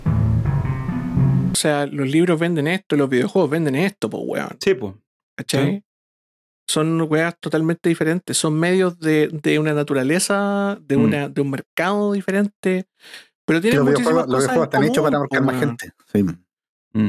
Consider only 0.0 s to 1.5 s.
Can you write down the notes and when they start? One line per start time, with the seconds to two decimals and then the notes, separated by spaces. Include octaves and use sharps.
0.06 D#2 A2 D#3 E3
0.44 F#1 C#3
0.64 C3
0.88 F3 B3
1.16 C3 F3 F#3 C4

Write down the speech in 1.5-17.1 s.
sea, los libros venden esto, los videojuegos venden esto, pues, weón. Sí, pues. ¿Cachai? Sí. Son weas totalmente diferentes. Son medios de, de una naturaleza, de, Mm. una, de un mercado diferente. Pero que tienen los muchísimas videojuegos, los videojuegos están hechos para marcar po, más gente. Sí, Mm.